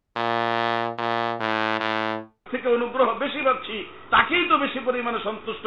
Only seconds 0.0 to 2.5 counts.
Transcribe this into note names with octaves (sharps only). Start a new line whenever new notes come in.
A#2
A#2
A2
A2